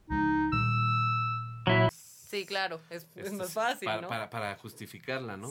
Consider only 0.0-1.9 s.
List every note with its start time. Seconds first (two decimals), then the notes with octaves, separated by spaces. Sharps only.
0.10 C#2 F3 G#3 D#4
0.53 A#2 D#3 G3 E6
1.67 A#2 F#3 E4